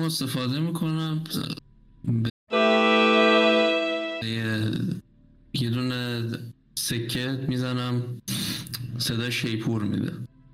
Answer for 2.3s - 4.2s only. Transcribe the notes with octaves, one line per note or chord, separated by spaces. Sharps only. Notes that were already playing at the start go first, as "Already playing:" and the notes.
A3 E4 G4 B4 E5